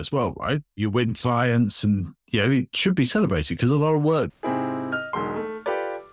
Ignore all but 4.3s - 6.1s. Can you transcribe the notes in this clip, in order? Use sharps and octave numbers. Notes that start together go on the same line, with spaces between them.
G#2 C3 C4 E4 G#4
D#5 F6
E1 B1 F#3 G#3 C6
A3
F4 G4 A4 B4 D5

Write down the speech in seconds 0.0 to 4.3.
as well, right? You win clients and, you know, it should be celebrated because a lot of work